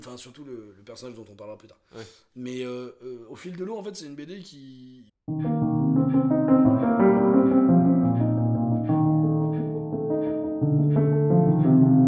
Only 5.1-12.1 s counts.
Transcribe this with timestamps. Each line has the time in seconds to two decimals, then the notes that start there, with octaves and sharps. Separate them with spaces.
5.28 D#3
5.44 A#3
5.62 D#3
5.79 C3
5.96 C4
6.14 C4
6.30 D#4
6.48 C4
6.65 A2
6.83 A#3
6.99 G3
7.17 G3
7.34 C4
7.51 C4
7.69 F3
7.86 C4
8.03 A#2
8.20 D#4
8.37 A#2
8.55 A#2
8.71 D#4
8.89 D#3
9.06 D#4
9.23 A3
9.40 D#4
9.58 A3
9.74 A4
9.92 A3
10.10 D#4
10.27 D#4
10.44 D#4
10.61 D3
10.79 A3
10.96 A3
11.12 A4
11.30 F3
11.47 D#3
11.65 C3
11.82 C3